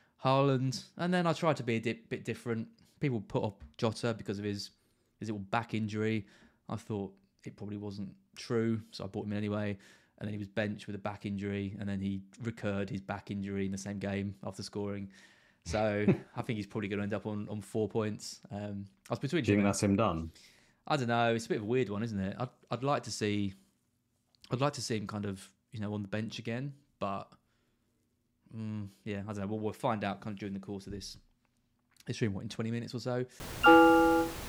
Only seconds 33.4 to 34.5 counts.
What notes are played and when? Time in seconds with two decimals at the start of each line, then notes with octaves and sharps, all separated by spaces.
33.63 E4 B4 G#5 D6 F6 F7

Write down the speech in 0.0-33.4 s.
Haaland. And then I tried to be a bit different. People put off Jota because of his his little back injury. I thought it probably wasn't true, so I brought him in anyway. And then he was benched with a back injury, and then he recurred his back injury in the same game after scoring. So I think he's probably going to end up on, on four points. Um, I was between. Do you think that's him done? I don't know. It's a bit of a weird one, isn't it? I'd I'd like to see, I'd like to see him kind of you know on the bench again, but mm, yeah, I don't know. Well, we'll find out kind of during the course of this this stream. What in twenty minutes or so?